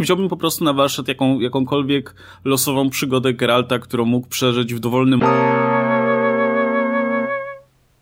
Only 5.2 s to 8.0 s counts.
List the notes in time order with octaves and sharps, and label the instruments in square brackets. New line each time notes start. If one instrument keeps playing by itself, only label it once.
[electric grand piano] C3 A5 D#6 [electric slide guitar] A#3 A#4 [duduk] C#5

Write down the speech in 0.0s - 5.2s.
wziąłbym po prostu na warsztat jaką, jakąkolwiek losową przygodę Geralta, którą mógł przeżyć w dowolnym